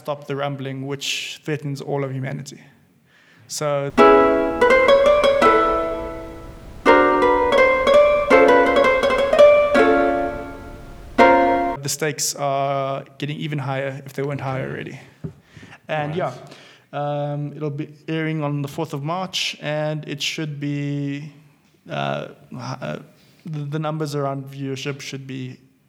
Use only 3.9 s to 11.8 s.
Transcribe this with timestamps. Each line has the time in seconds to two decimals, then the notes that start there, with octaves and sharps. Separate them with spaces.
3.98 C#4 E4 G#4 B4
4.61 B4
4.70 C5
4.88 C#5
5.06 D5
5.24 C#5
5.42 E4 A4 B4
6.86 D4 F#4 A#4 C5
7.22 B4
7.52 C#5
7.58 C5
7.87 C#5
7.94 D5
8.30 C#4 F4 A4 C5
8.48 B4
8.66 C5
8.76 C#5
8.84 C5
9.03 C#5
9.10 C5
9.18 C#5
9.33 D#5
9.39 D5
9.74 C#4 F4 A4 C#5
11.18 C#4 F4 A#4 C5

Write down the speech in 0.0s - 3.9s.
stop the rumbling, which threatens all of humanity. So